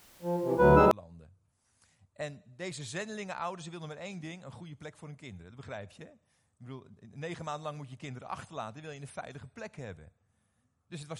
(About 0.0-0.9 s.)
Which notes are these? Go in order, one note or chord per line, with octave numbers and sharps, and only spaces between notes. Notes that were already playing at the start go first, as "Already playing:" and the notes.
F3
C3 E3
D2 F#3 B4
F#3 G3 D#4 G#4 E6